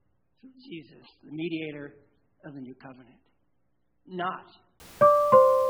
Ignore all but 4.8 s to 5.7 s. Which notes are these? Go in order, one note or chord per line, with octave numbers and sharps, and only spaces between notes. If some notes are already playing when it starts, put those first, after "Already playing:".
D5 D6
C5 C6